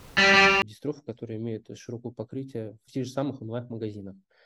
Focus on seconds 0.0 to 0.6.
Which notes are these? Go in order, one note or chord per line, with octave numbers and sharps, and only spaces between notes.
G3
G3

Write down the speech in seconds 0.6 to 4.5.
дистров, которые имеют широкое покрытие в тех же самых онлайн-магазинах.